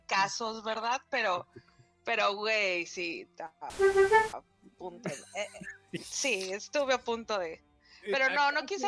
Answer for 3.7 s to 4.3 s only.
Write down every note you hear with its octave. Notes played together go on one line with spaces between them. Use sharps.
G4
G4
A4